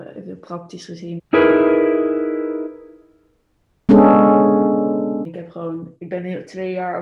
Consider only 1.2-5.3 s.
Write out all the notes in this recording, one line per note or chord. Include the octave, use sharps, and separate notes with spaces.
D#4 E4 G#4 A#4 B4
G#3 B3 C#4 D4 G#4 A4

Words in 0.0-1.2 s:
even praktisch gezien,